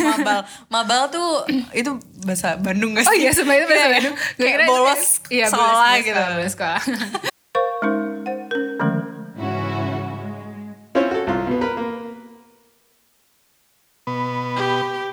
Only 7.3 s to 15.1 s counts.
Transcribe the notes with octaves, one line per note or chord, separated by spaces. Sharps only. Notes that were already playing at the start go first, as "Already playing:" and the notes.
A#4 C5 F5 C#6
G#3 C#4 D#4 A#4
C5 F#5
C#4 A#4
D3 D#3 F3 G#3 A3 C#4
G#2 C#3 E3 C#4 E4 F#4
G#3
C4 C#4 E4 F4 C5 C#5
F#4 A4
C2 F4
B2 B3
A#4 B4 B5
A#3
B2 B3
G4